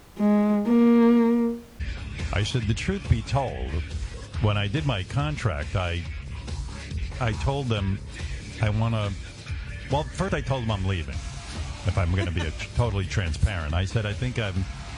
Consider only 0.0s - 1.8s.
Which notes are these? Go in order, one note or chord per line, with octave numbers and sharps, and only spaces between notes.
G#3
A#3